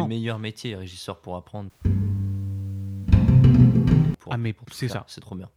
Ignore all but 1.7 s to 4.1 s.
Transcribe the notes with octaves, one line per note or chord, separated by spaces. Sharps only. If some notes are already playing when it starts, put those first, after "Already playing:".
G2
G2
G#2
C3
B2
G2
G#2
B2
F3
D#3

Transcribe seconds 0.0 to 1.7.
un des meilleurs métiers, régisseur, pour apprendre.